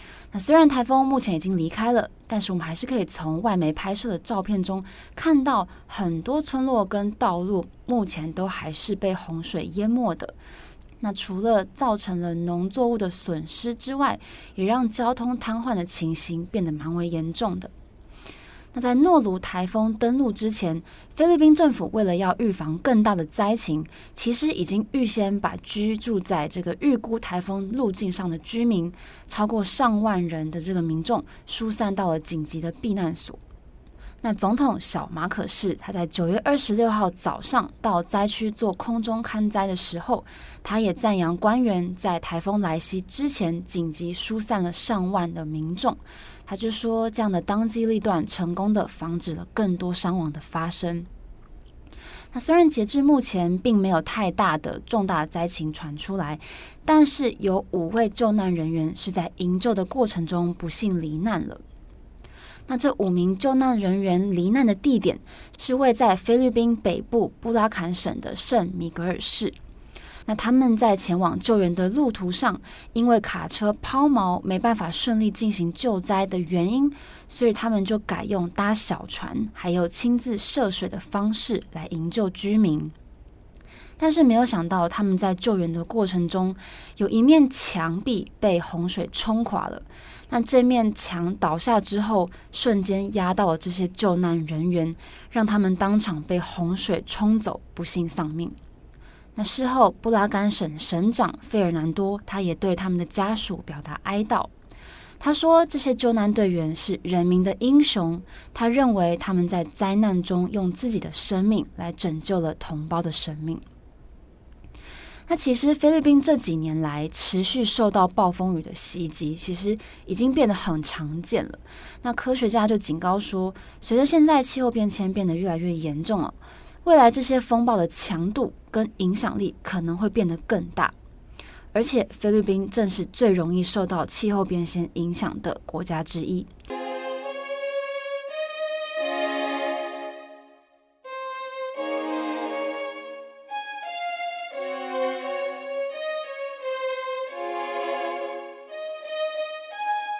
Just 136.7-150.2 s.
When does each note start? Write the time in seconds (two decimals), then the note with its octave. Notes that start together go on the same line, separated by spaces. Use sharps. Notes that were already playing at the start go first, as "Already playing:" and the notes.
Already playing: C4 F4 G#4
136.92 C5
137.26 C#5
138.31 D#5
139.00 C#4 F4 G#4
141.08 C5
141.77 A#3 D#4 G#4 C#5
142.11 C5
142.47 C#5
143.51 G#5
143.85 F5
144.54 C4 F#4 C#5
144.89 C5
145.24 C#5
145.58 C#5
145.93 D#5
146.27 C#5
146.62 C5
147.31 C4 F4 G#4 C#5
148.70 D#5
149.05 D#5
149.39 D#5
149.74 G#5